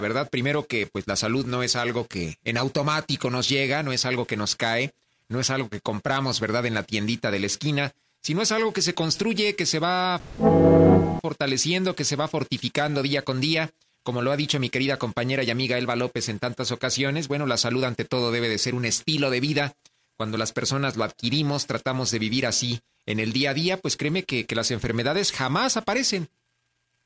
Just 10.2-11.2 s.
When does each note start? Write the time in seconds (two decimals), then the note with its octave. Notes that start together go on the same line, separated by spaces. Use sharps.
10.40 F#2 E3 A3 C4
10.64 G3
10.86 G3 B3